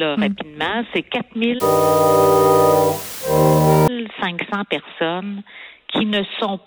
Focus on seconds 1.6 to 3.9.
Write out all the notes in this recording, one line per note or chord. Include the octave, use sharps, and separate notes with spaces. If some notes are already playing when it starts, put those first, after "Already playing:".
Already playing: G2 D#3 G3 D#5
D#2 D#3 G3 C5
A#4